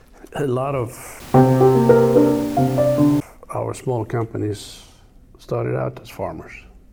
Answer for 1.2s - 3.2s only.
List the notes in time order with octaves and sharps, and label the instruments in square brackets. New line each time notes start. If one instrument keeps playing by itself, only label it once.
[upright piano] C3 G4
G4
A#3
A#4
D4 A#4
C3 F5
D5
D3